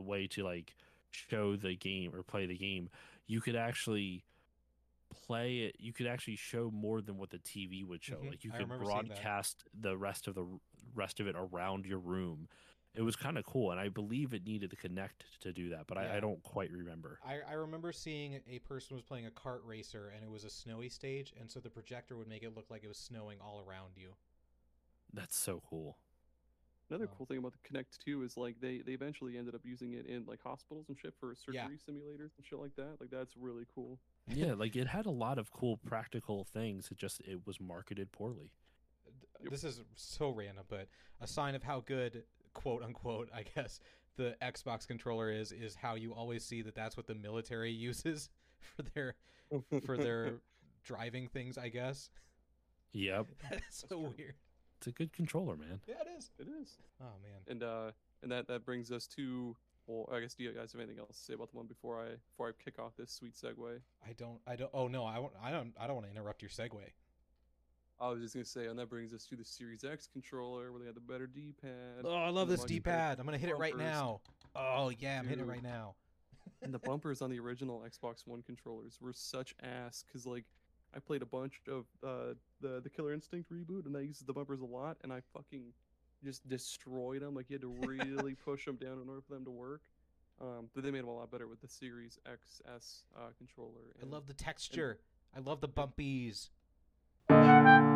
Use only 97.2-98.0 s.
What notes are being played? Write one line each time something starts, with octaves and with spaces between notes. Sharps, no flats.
A#2 D3 D#5
F#5
G5